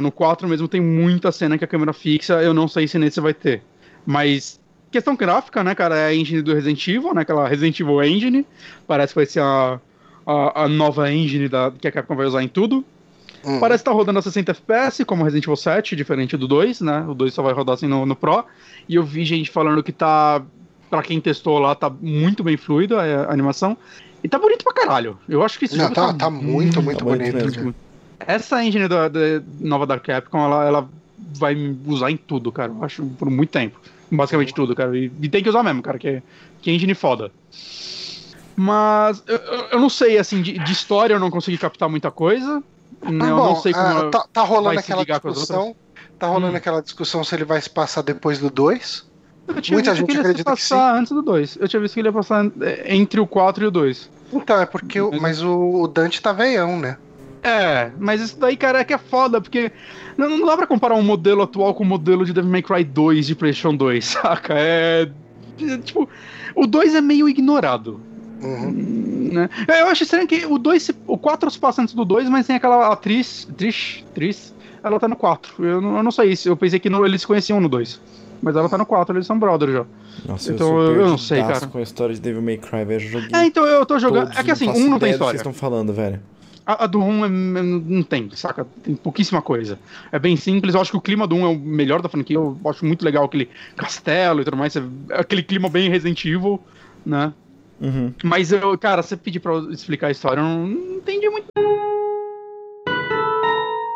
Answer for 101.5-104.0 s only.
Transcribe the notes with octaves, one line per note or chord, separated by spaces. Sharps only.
G#4
B4
A4
A#5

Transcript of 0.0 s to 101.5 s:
No 4 mesmo tem muita cena que a câmera fixa, eu não sei se nesse vai ter. Mas, questão gráfica, né, cara, é a engine do Resident Evil, né, aquela Resident Evil Engine, parece que vai ser a, a, a nova engine da, que a Capcom vai usar em tudo. Hum. Parece que tá rodando a 60 FPS, como Resident Evil 7, diferente do 2, né, o 2 só vai rodar assim no, no Pro. E eu vi gente falando que tá, pra quem testou lá, tá muito bem fluido a, a animação. E tá bonito pra caralho. Eu acho que Não, jogo tá, tá muito, muito tá muito bonito. mesmo. essa engine da, da- nova da Capcom, ela, ela vai usar em tudo, cara. Eu acho por muito tempo. Basicamente tudo, cara. E, e tem que usar mesmo, cara, que, que engine foda. Mas eu, eu- não sei, assim, de, de história eu não consegui captar muita coisa. eu Bom, não sei como. ah, tá, tá rolando aquela discussão. Tá rolando Hum. aquela discussão se ele vai se passar depois do 2. eu tinha muita gente que ele ia se acredita que passar antes do 2. Eu tinha visto que ele ia passar é, entre o 4 e o 2. Então, é porque. o- Mas- Mas o, o Dante tá veião, né? É, mas isso daí, cara, é que é foda, porque não, não dá pra comparar um modelo atual com o modelo de Devil May Cry 2 de PlayStation 2, saca? É. é, Tipo, o 2 é meio ignorado. Uhum. né? Eu acho estranho que o 2, se- o 4 se passa antes do 2, mas tem aquela atriz, Trish, Trish, ela tá no 4. Eu não, eu não sei isso, eu pensei que no- eles se conheciam no 2. Mas ela tá no 4, eles são brothers já. Nossa, Então, sou eu- eu não sei, cara. com a história de Devil May Cry, velho. Eu joguei. É, então eu tô jogando. todos, É que assim, um não tem história. Vocês estão falando, velho. A, a do 1 é- é- não tem, saca? Tem pouquíssima coisa. É bem simples. Eu acho que o clima do 1 é o melhor da franquia. Eu acho muito legal aquele castelo e tudo mais. é- Aquele clima bem Resident Evil, né? Uhum. Mas eu, cara, você pedir pra eu explicar a história, eu não, não entendi muito